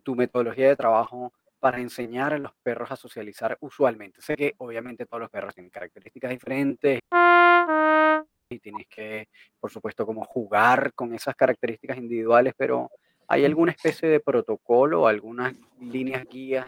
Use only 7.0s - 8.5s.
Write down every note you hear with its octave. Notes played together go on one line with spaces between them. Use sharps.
F4
D#4